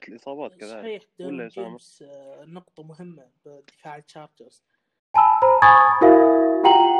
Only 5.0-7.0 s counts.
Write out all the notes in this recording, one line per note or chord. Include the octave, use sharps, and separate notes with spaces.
G#5 A5 B5 E6
C5 A#5 B5
G#5 B5 C#6 D#6 G#6 A6
E4 F#4 A#4 E5 F5
F4 G4 F#5 G5 A#5 F#7